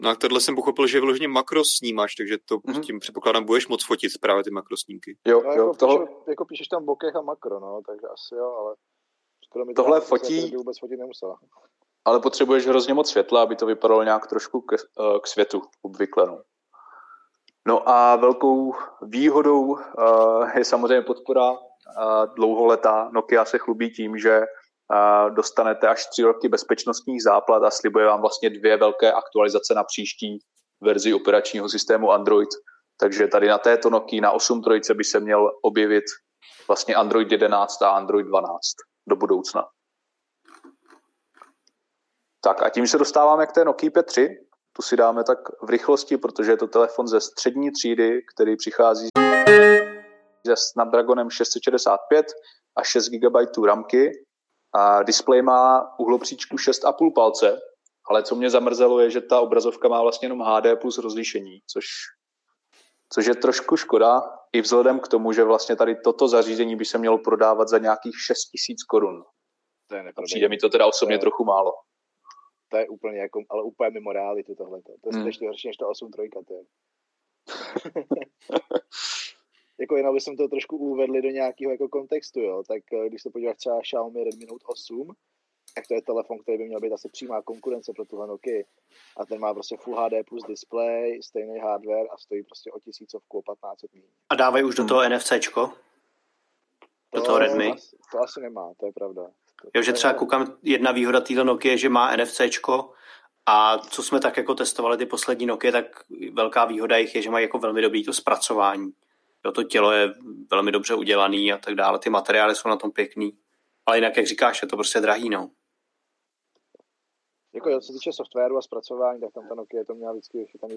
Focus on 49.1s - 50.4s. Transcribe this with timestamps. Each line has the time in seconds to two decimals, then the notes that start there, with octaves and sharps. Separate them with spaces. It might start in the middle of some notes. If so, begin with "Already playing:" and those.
49.16 C4 G#4
49.32 D#5
49.46 G#3 D#5
49.61 D#5